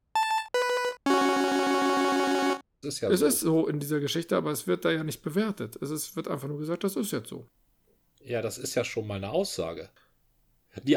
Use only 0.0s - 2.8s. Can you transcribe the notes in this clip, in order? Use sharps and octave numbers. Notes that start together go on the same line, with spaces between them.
A5
B4
C#4 F#4